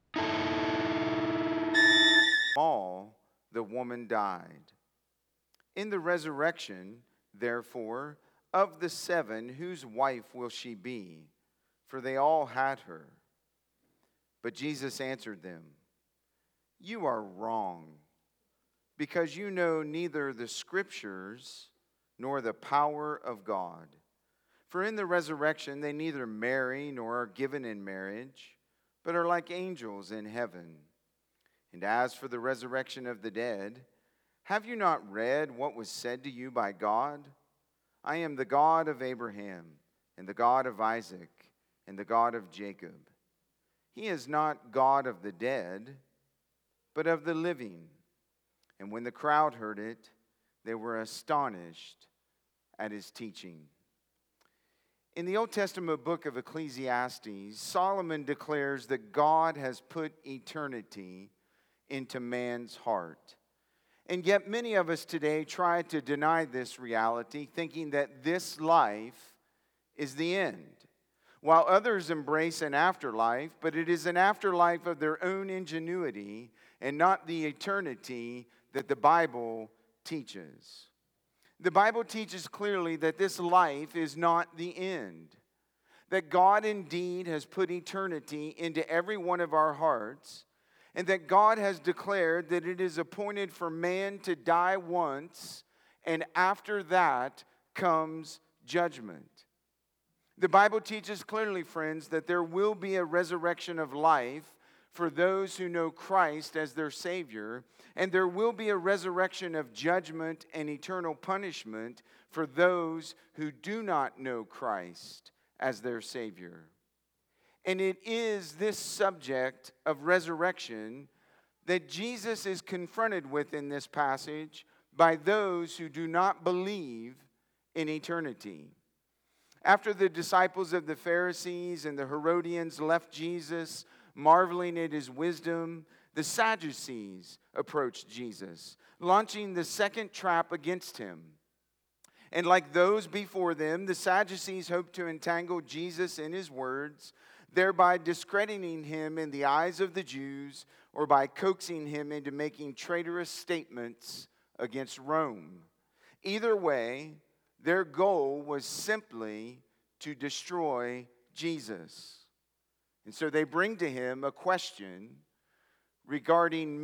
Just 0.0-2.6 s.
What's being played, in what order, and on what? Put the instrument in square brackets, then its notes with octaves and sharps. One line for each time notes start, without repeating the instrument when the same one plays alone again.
[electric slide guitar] D#4 E4 A4
[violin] A6 A#6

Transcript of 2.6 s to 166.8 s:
all, the woman died. In the resurrection, therefore, of the seven, whose wife will she be? For they all had her. But Jesus answered them, You are wrong, because you know neither the scriptures nor the power of God. For in the resurrection they neither marry nor are given in marriage, but are like angels in heaven. And as for the resurrection of the dead, have you not read what was said to you by God? I am the God of Abraham, and the God of Isaac, and the God of Jacob. He is not God of the dead, but of the living. And when the crowd heard it, they were astonished at his teaching. In the Old Testament book of Ecclesiastes, Solomon declares that God has put eternity into man's heart. And yet, many of us today try to deny this reality, thinking that this life is the end, while others embrace an afterlife, but it is an afterlife of their own ingenuity and not the eternity that the Bible teaches. The Bible teaches clearly that this life is not the end, that God indeed has put eternity into every one of our hearts and that God has declared that it is appointed for man to die once, and after that comes judgment. The Bible teaches clearly, friends, that there will be a resurrection of life for those who know Christ as their Savior, and there will be a resurrection of judgment and eternal punishment for those who do not know Christ as their Savior. And it is this subject of resurrection that Jesus is confronted with in this passage by those who do not believe in eternity. After the disciples of the Pharisees and the Herodians left Jesus, marveling at his wisdom, the Sadducees approached Jesus, launching the second trap against him. And like those before them, the Sadducees hoped to entangle Jesus in his words thereby discrediting him in the eyes of the Jews or by coaxing him into making traitorous statements against Rome. Either way, their goal was simply to destroy Jesus. And so they bring to him a question regarding